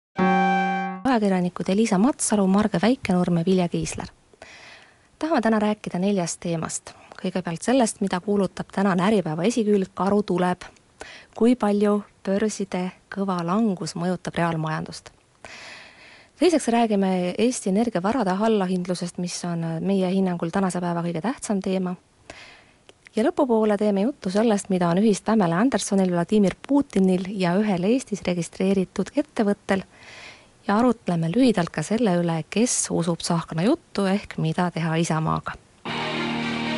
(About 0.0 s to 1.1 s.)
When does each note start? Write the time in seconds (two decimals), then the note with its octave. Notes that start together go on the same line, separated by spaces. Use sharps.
0.18 F#3 G5